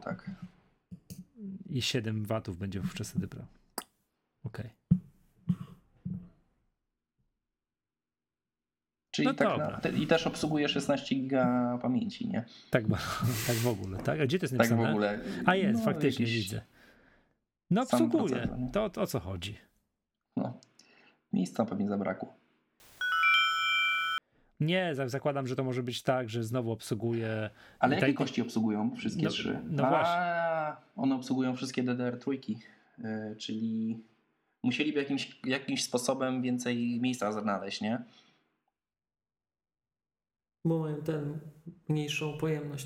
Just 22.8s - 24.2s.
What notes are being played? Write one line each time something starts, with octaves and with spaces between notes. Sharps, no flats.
F#6
E6
D7
G7